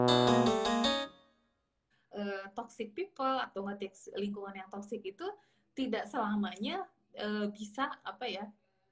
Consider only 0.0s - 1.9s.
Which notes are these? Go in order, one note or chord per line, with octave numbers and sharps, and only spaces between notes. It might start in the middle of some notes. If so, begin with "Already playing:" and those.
Already playing: B2
D4 E4
G#3 A#3
G3 A3
G#3 A#3
C#4 D#4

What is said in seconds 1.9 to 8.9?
uh, toxic people atau lingkungan yang toxic itu tidak selamanya uh, bisa apa ya